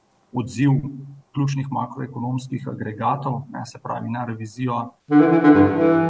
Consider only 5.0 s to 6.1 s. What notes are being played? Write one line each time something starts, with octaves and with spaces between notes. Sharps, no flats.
D3
E3
E3
D3
G2
E3